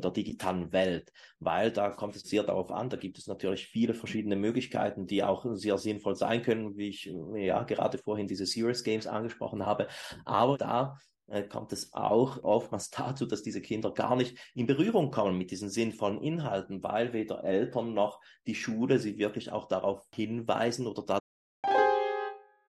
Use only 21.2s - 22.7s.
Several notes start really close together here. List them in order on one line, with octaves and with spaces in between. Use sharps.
G5 G4 G#5 C5 G#4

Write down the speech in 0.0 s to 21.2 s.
der digitalen Welt, weil da kommt es sehr darauf an, da gibt es natürlich viele verschiedene Möglichkeiten, die auch sehr sinnvoll sein können, wie ich ja gerade vorhin diese Serious Games angesprochen habe, aber da kommt es auch oftmals dazu, dass diese Kinder gar nicht in Berührung kommen mit diesen sinnvollen Inhalten, weil weder Eltern noch die Schule sie wirklich auch darauf hinweisen oder da